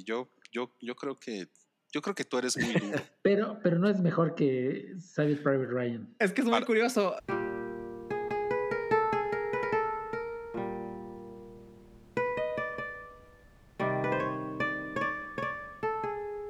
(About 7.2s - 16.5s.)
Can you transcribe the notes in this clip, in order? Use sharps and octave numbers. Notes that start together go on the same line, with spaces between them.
A#2 G3 G4
G#4
G#4
B4
A#4
A4
G#4
A#4
B4
A#4
A4
A#4
A#2 G3
B4
D#5
D5
D5
C3 D#3 G3 D5
B4
C5
C#5
D5
C#5 D5
C#5 D5
A4
G#4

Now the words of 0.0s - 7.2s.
Yo, yo, yo creo que, yo creo que tú eres muy duro. Pero, pero no es mejor que Saving Private Ryan. Es que es muy Para- curioso.